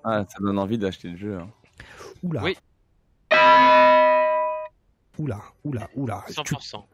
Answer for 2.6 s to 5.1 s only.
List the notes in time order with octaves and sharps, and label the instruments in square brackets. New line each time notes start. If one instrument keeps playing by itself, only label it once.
[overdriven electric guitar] D#5 B5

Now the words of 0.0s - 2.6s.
Ah, ça donne envie d'acheter le jeu. hein. Oula, Oui.